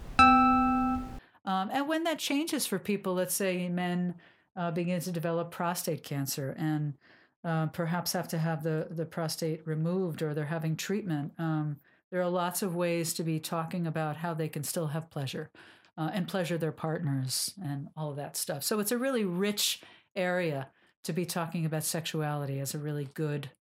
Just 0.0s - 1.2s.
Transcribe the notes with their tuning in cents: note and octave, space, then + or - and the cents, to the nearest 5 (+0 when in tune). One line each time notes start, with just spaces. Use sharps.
B3 +40 G5 +0 E6 +0